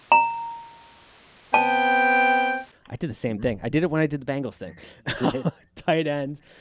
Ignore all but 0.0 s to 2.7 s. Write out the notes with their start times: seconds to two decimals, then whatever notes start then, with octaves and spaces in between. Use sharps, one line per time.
0.12 A#5
1.54 B3 C4 G5 A5